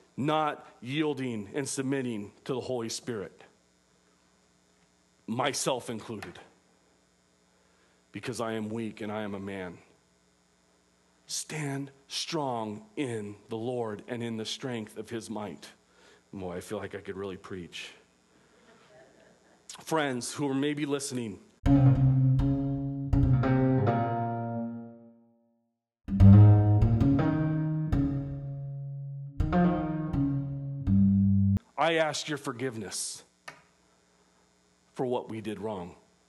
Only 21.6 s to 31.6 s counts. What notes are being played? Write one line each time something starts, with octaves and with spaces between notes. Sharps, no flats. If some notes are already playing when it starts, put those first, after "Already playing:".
C#3
C3
A#2
C3
C#3
C#3
C3
A#2
C3
G#2
A#2
G2
G2
G#2
A#2
C#3
D#3
C#3
D#3
F3
D#3
C#3
G2